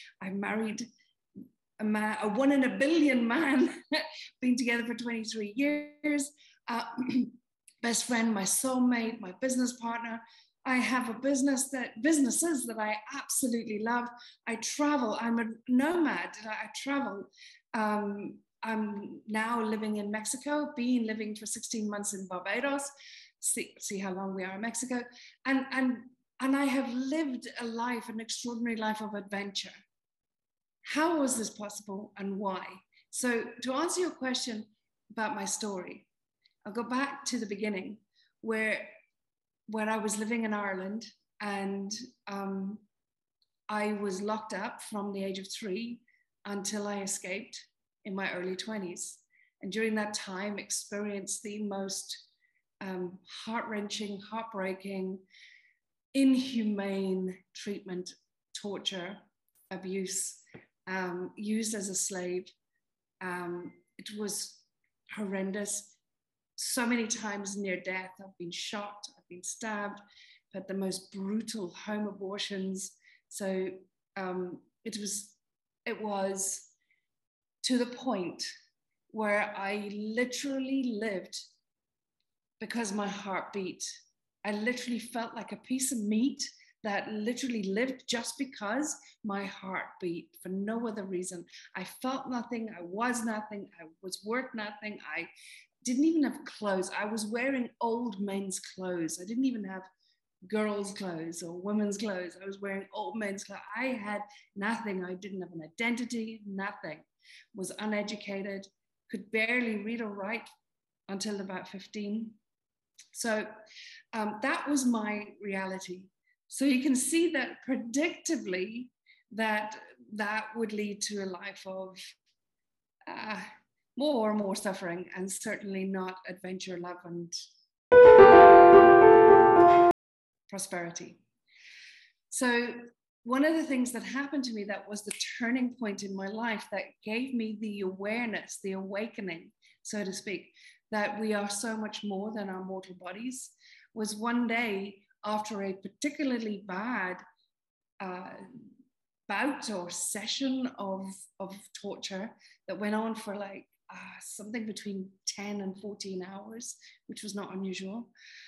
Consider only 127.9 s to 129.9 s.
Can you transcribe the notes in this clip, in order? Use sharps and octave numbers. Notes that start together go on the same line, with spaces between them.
B4
A4
G4
F4
G4
A4
G4
F4